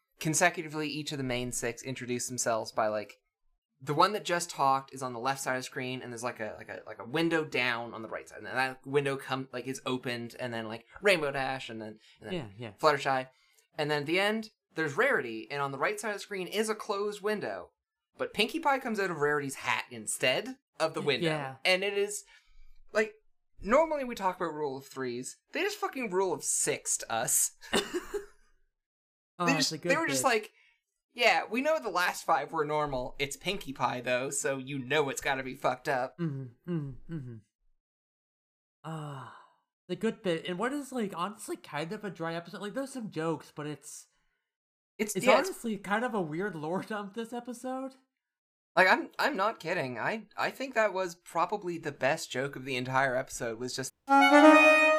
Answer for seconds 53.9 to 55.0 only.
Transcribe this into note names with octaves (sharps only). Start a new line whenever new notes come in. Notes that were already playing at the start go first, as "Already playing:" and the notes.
C#4
F#5
D4
D#4
D#5